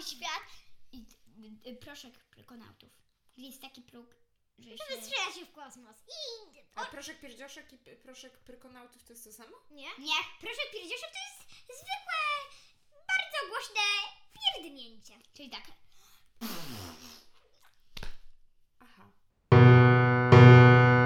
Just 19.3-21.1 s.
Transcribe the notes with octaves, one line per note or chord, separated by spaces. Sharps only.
B2
B2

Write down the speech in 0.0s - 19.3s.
świat. Y, proszek prykonautów. Gdzie jest taki próg, że się... Żeby strzelać się w kosmos. I... A proszek pierdzioszek i p- proszek prykonautów to jest to samo? Nie? Nie, Proszę pierdzioszek to jest zwykłe, bardzo głośne pierdnięcie. czyli tak. Aha.